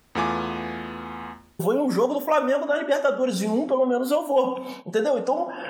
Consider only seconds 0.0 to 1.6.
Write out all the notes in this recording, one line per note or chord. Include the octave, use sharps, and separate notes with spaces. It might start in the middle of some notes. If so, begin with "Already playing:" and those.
E2 A3 B3 F4 G#5 D6